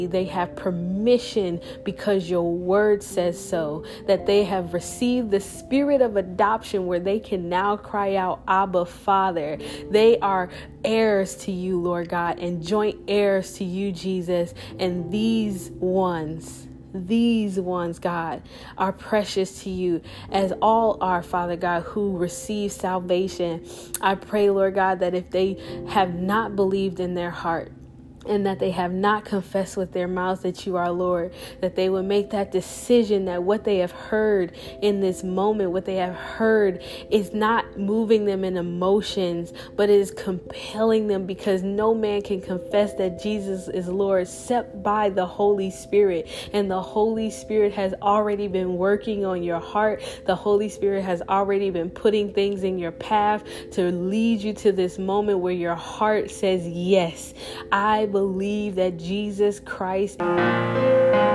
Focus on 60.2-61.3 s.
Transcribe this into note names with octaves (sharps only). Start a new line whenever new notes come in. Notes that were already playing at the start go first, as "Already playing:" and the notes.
Already playing: F3 G#3
A#2
C4
G#3